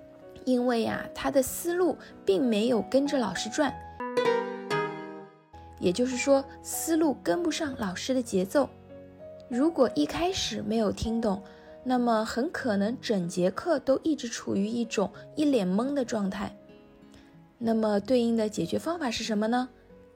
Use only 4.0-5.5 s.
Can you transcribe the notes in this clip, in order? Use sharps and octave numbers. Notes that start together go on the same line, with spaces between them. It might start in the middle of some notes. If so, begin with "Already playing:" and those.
Already playing: B3
B4
G3 A#4
D#3 G#4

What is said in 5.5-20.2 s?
也就是说，思路跟不上老师的节奏。如果一开始没有听懂，那么很可能整节课都一直处于一种一脸懵的状态。那么对应的解决方法是什么呢？